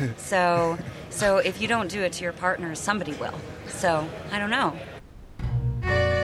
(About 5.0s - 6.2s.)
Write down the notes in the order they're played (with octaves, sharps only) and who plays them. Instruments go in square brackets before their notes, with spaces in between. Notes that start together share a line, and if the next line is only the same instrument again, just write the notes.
[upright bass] B1 A#2
[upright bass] F2 A#2 [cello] F#4 D5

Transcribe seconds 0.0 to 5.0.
so, so if you don't do it to your partner, somebody will. So I don't know.